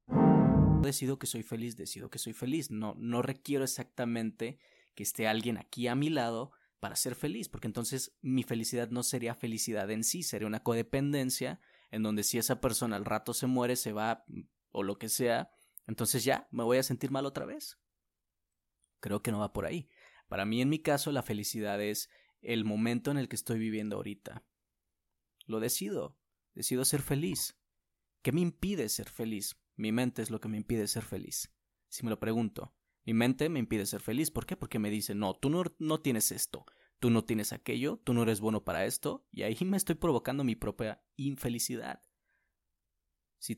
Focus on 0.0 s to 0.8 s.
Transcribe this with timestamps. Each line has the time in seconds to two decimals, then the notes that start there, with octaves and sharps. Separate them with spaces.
0.11 D3 D#3 F#3 G3 A3 C4
0.47 G1 C2 D#3